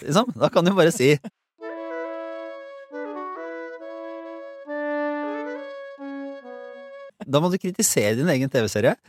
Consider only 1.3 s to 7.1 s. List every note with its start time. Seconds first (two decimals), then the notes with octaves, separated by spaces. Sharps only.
1.61 E4 A4
1.70 D5
1.76 C#5
1.91 B4
2.05 C#5
2.92 D4 B4
3.05 G#4
3.14 F#4
3.36 E4 B4
3.80 E4 C#5
4.24 C#5
4.68 D4 D5
5.23 G#4
5.34 A4
5.45 B4
5.56 C#5
5.99 C#4 C#5
6.43 B3 C#5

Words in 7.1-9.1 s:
Da må du kritisere din egen TV-serie.